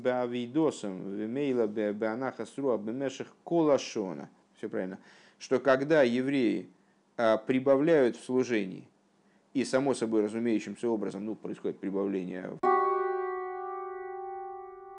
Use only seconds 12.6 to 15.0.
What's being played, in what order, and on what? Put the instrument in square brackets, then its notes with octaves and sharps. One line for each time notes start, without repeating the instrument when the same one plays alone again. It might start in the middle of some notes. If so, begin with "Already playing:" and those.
[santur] F#4 G4